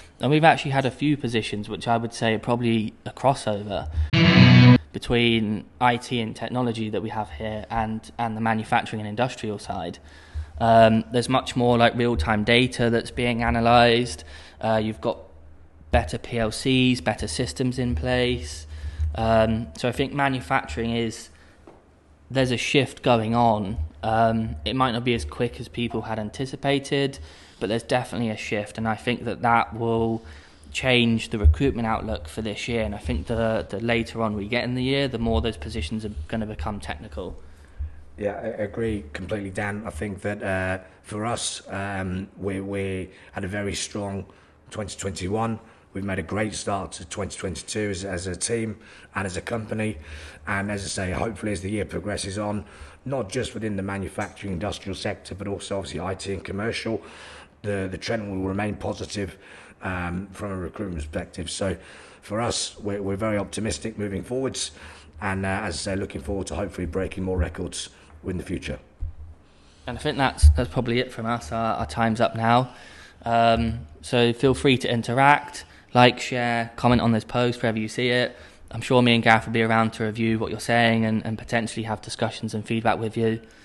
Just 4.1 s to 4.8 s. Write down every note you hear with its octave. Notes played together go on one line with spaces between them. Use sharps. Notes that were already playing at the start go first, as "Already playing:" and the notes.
E3
F#2
B2